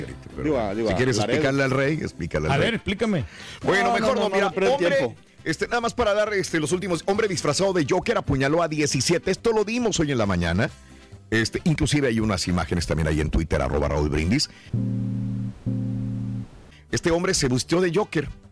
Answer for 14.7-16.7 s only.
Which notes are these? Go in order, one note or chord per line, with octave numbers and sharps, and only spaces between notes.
A#2 G3 C4
A#2 G3 C4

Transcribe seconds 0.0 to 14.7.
si quieres explicarle al rey, explícale al a rey. A ver, explícame. Bueno, mejor no, mira, hombre, este, nada más para dar este, los últimos. Hombre disfrazado de Joker apuñaló a 17. Esto lo dimos hoy en la mañana. Este, inclusive hay unas imágenes también ahí en Twitter, arroba Raúl Brindis.